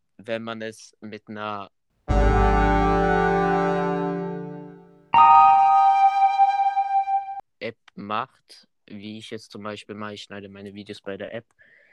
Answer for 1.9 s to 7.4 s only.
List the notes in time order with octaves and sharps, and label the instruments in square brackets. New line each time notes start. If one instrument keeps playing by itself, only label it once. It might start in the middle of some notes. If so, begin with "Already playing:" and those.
[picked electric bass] G#1 G#2 [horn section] D3 [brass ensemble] F3 D4 G4 [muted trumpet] F#5
[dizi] G5 [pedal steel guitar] A#5 D#6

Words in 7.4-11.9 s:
App macht, wie ich jetzt zum Beispiel mache, ich schneide meine Videos bei der App,